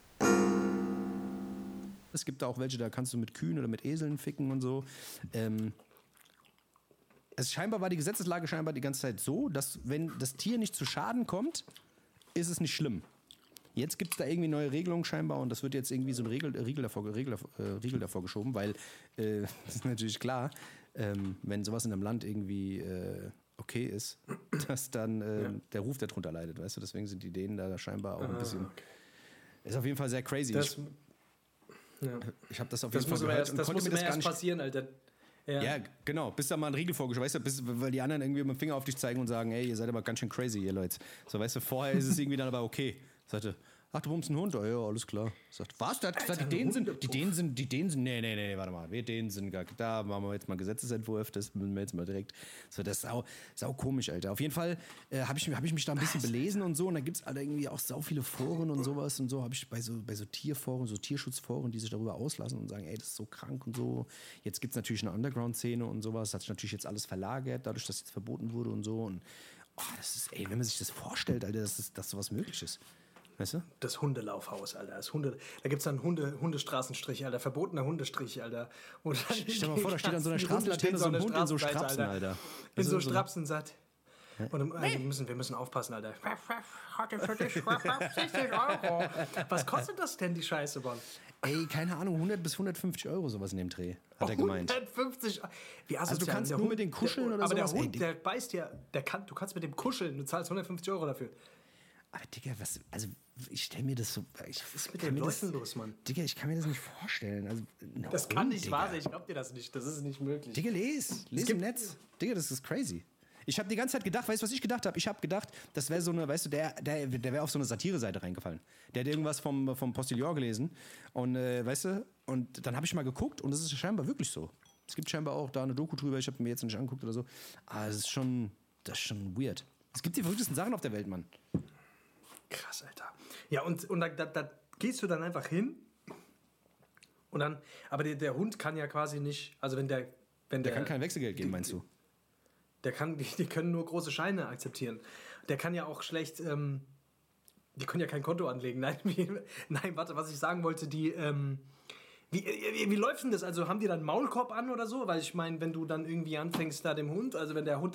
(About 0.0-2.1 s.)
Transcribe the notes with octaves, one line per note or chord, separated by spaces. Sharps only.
C2 G#2 F4 A#4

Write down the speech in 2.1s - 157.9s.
Es gibt da auch welche, da kannst du mit Kühen oder mit Eseln ficken und so. Ähm, es scheinbar war die Gesetzeslage scheinbar die ganze Zeit so, dass wenn das Tier nicht zu Schaden kommt, ist es nicht schlimm. Jetzt gibt es da irgendwie neue Regelungen scheinbar und das wird jetzt irgendwie so ein Riegel, Riegel, davor, Riegel, äh, Riegel davor geschoben, weil äh, das ist natürlich klar, ähm, wenn sowas in einem Land irgendwie äh, okay ist, dass dann äh, der Ruf darunter leidet, weißt du? Deswegen sind die Dänen da scheinbar auch ein bisschen. Ist auf jeden Fall sehr crazy. Ah, Das, ich ja. ich habe das auf das jeden Fall muss aber gehört erst, und das muss mir immer das erst passieren, Alter. Ja. ja, genau. Bis da mal ein Riegel vorgeschoben, weißt du, bis, weil die anderen irgendwie mit dem Finger auf dich zeigen und sagen, ey, ihr seid aber ganz schön crazy, ihr Leute. So, weißt du, vorher ist es irgendwie dann aber okay. Sagte, ach, du bummst einen Hund? Oh, ja, alles klar. Sagt, was? Der hat gesagt, die ein Dänen sind, die. Dänen sind, die Dänen sind, nee, nee, nee, warte mal, wir Dänen sind gar, da machen wir jetzt mal Gesetzesentwurf, das müssen wir jetzt mal direkt. So, das ist sau, sau komisch, Alter. Auf jeden Fall äh, habe ich, hab ich mich da ein bisschen belesen und so und da gibt es irgendwie auch sau viele Foren und sowas und so, habe ich bei so, bei so Tierforen, so Tierschutzforen, die sich darüber auslassen und sagen, ey, das ist so krank und so. Jetzt gibt es natürlich eine Underground-Szene und sowas, hat sich natürlich jetzt alles verlagert, dadurch, dass jetzt verboten wurde und so und oh, das ist, ey, wenn man sich das vorstellt, Alter, dass, das, dass sowas möglich ist. Weißt du? Das Hundelaufhaus, Alter. Das Hunde, da gibt es dann Hunde, Hundestraßenstrich, Alter. Verbotener Hundestrich, Alter. Und Stell dir mal vor, da steht an so einer Straßenlaterne so ein Hund in so Strapsen, Alter. In Das so ist so- Strapsen satt. Und also wir, müssen, wir müssen aufpassen, Alter. Hatte für dich 60 Euro. Was kostet das denn, die Scheiße, Mann? Ey, keine Ahnung, 100 bis 150 Euro sowas in dem Dreh, hat er gemeint. 150 Wie Also du kannst nur mit den kuscheln der, oder aber sowas? der Ey, Hund, die- der beißt ja, der kann, du kannst mit dem kuscheln, du zahlst 150 Euro dafür. Aber Digga, was, also ich stelle mir das so. Ich, Was ist mit den mir das- Leuten los, Mann? Digga, ich kann mir das nicht vorstellen. Also, ein Das kann nicht Digga. wahr sein, ich glaub dir das nicht, das ist nicht möglich. Digga, les. Les im Netz. Digga, das ist crazy. Ich habe die ganze Zeit gedacht, weißt du, was ich gedacht habe? Ich habe gedacht, das wäre so eine, weißt du, der, der, der wäre auf so eine Satire-Seite reingefallen. Der hat irgendwas vom, vom Postillon gelesen und, äh, weißt du, und dann habe ich mal geguckt und das ist scheinbar wirklich so. Es gibt scheinbar auch da eine Doku drüber, ich habe mir jetzt nicht angeguckt oder so. Aber das ist schon, das ist schon weird. Es gibt die verrücktesten Sachen auf der Welt, Mann. Krass, Alter. Ja, und, und da, da, da gehst du dann einfach hin und dann, aber der, der Hund kann ja quasi nicht, also wenn der, wenn Der der, kann kein Wechselgeld geben, meinst du? der kann, die, die können nur große Scheine akzeptieren. Der kann ja auch schlecht ähm, die können ja kein Konto anlegen. Nein, wie, nein, warte, was ich sagen wollte, die, ähm, wie, wie, wie läuft denn das? Also haben die dann Maulkorb an oder so? Weil ich meine, wenn du dann irgendwie anfängst da dem Hund, also wenn der Hund